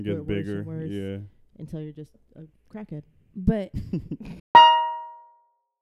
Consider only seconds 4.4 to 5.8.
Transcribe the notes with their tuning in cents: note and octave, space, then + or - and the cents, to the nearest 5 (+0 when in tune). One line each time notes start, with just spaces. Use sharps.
A#5 +25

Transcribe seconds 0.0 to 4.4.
and gets wor- worse bigger. and worse Yeah. until you're just a crackhead. But